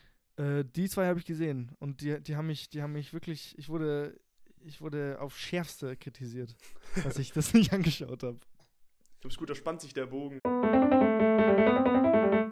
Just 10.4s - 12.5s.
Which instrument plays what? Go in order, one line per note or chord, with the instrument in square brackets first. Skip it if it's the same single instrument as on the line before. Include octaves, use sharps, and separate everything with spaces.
[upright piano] B3
A3
C4
D4
C4
A3
A3
A3
G3
A3
B3
C4
B3
C4
E4
A3
G3
A3